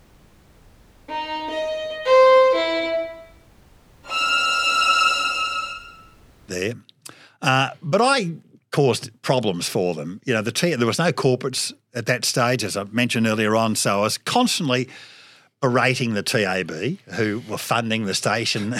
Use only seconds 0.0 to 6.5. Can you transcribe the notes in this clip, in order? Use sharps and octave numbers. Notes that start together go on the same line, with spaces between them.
D#4
D#5
C5
E4
E6 F6